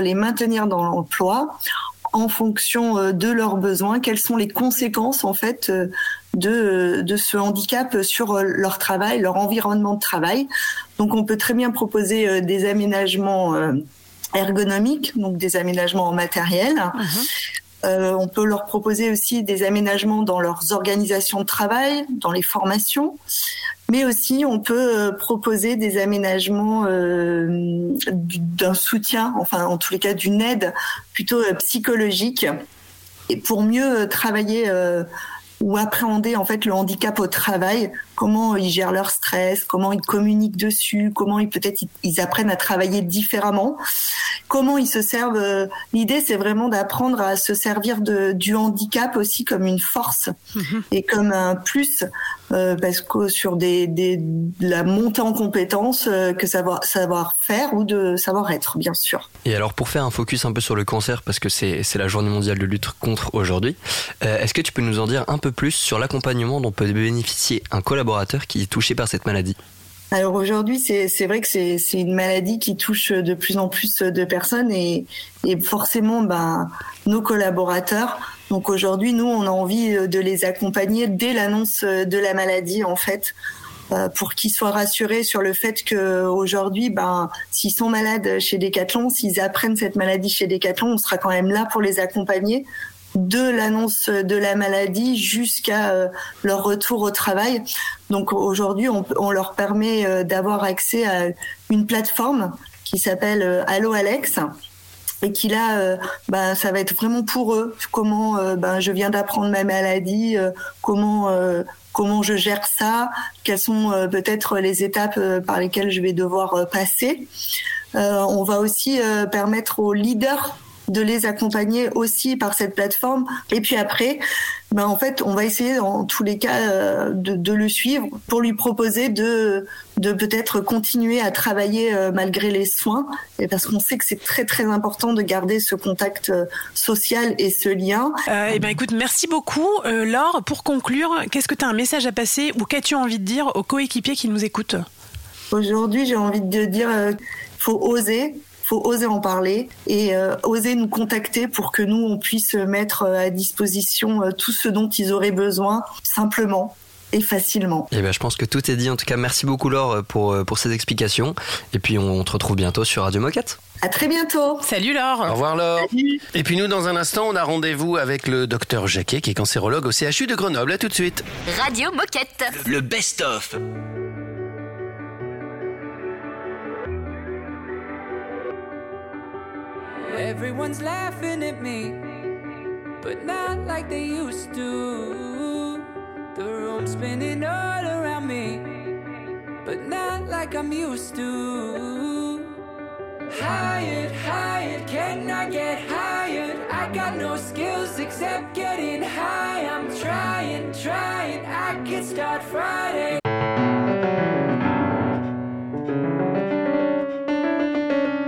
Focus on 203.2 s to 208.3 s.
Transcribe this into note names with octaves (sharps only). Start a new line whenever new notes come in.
A2
A2
B2
G3
F#3
E3
C#3
B2
F#2
G2
G2
A2
B2
D3
C#3
E3
F#3
G3
D4
C#4
D4
C#4
D4
E4
D4
D4
C#4
C#4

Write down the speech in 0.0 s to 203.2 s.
les maintenir dans l'emploi en fonction euh, de leurs besoins. Quelles sont les conséquences, en fait, euh, de, ce handicap sur euh, leur travail, leur environnement de travail. Donc, on peut très bien proposer euh, des aménagements euh, ergonomiques, donc des aménagements en matériel. Euh, on peut leur proposer aussi des aménagements dans leurs organisations de travail, dans les formations, mais aussi on peut euh, proposer des aménagements euh, du- d'un soutien, enfin en tous les cas d'une aide plutôt psychologique, et pour mieux travailler ou appréhender en fait le handicap au travail, comment ils gèrent leur stress, comment ils communiquent dessus, comment ils peut-être ils- apprennent à travailler différemment, comment ils se servent. euh, L'idée c'est vraiment d'apprendre à se servir de, du handicap aussi comme une force et comme un plus euh, parce que sur des, des de la montée en compétences euh, que savoir savoir faire ou de savoir être bien sûr. Et alors, pour faire un focus un peu sur le cancer, parce que c'est c'est la journée mondiale de lutte contre aujourd'hui, euh, est-ce que tu peux nous en dire un peu plus sur l'accompagnement dont peut bénéficier un collaborateur qui est touché par cette maladie Alors aujourd'hui, c'est vrai que c'est une maladie qui touche de plus en plus de personnes et, et forcément, ben, nos collaborateurs. Donc aujourd'hui, nous, on a envie de les accompagner dès l'annonce de la maladie, en fait, euh, pour qu'ils soient rassurés sur le fait que aujourd'hui, ben, s'ils sont malades chez Decathlon, s'ils apprennent cette maladie chez Decathlon, on sera quand même là pour les accompagner de l'annonce de la maladie jusqu'à euh, leur retour au travail. Donc aujourd'hui, on, leur permet euh, d'avoir accès à une plateforme qui s'appelle euh, Allo Alex et qui là, euh, bah, ça va être vraiment pour eux. Comment euh, ben, je viens d'apprendre ma maladie, comment comment je gère ça, quelles sont peut-être les étapes par lesquelles je vais devoir passer. On va aussi permettre aux leaders de les accompagner aussi par cette plateforme. Et puis après, ben en fait, on va essayer en tous les cas euh, de, de le suivre pour lui proposer de, de peut-être continuer à travailler euh, malgré les soins, et parce qu'on sait que c'est très très important de garder ce contact euh, social et ce lien. Euh, Eh ben écoute, merci beaucoup Euh, Laure. Pour conclure, qu'est-ce que tu as un message à passer ou qu'as-tu envie de dire aux coéquipiers qui nous écoutent? Aujourd'hui, j'ai envie de dire, euh, faut oser, faut oser en parler et euh, oser nous contacter pour que nous on puisse mettre euh, à disposition euh, tout ce dont ils auraient besoin simplement et facilement. Et ben, je pense que tout est dit. En tout cas, merci beaucoup Laure pour, pour ces explications. Et puis, on te retrouve bientôt sur Radio Moquette. À très bientôt. Salut Au Laure. revoir Laure. Salut. Et puis nous, dans un instant, on a rendez-vous avec le docteur Jacquet, qui est cancérologue au CHU de Grenoble. À tout de suite. Radio Moquette. Le best-of. Everyone's laughing at me, but not like they used to. The room's spinning all around me, but not like I'm used to. Hired, hired, can I get hired? I got no skills except getting high. I'm trying, trying, I could start Friday.